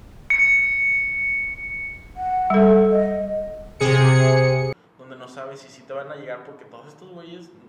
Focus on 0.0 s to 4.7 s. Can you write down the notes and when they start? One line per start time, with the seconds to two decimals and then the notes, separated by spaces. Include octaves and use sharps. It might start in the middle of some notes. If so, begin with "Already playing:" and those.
0.30 C#7
2.16 F#5
2.50 G3 A4
2.91 D#5
3.80 C3 G#4 C#7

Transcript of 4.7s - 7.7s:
donde no sabes si sí te van a llegar porque todos estos güeyes